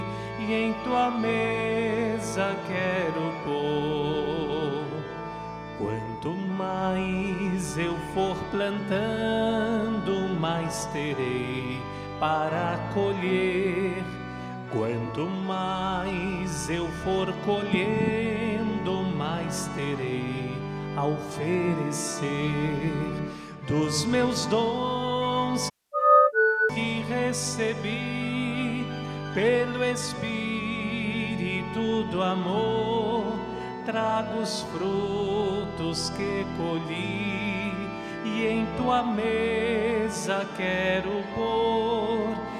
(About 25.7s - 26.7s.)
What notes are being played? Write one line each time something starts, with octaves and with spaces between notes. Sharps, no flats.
C5 D5 D#6
A4 F#6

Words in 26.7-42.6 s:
que recebi pelo Espírito do amor. Trago os frutos que colhi e em tua mesa quero pôr